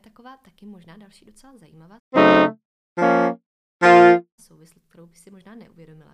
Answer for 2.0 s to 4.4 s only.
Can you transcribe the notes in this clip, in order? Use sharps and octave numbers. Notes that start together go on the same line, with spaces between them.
C#3 F#3 A3 C4 D#4
F3 A#3 C#4
F3 A#3 F4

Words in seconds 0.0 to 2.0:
taková taky možná další docela zajímavá